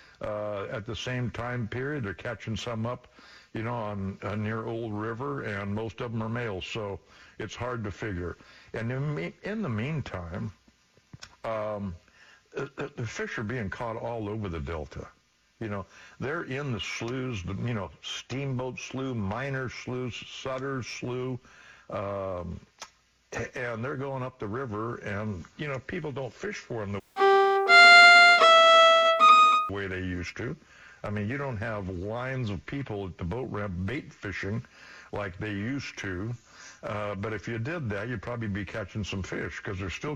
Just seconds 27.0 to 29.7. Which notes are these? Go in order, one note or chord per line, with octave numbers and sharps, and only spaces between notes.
G4
F5
E5
D#6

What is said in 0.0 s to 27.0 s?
uh, at the same time period, they're catching some up, you know, on uh, near Old River, and most of them are males. So it's hard to figure. And in, in the meantime, um, the, the fish are being caught all over the Delta. You know, they're in the sloughs, you know, Steamboat Slough, Minor Slough, Sutter Slough, um, and they're going up the river, and, you know, people don't fish for them the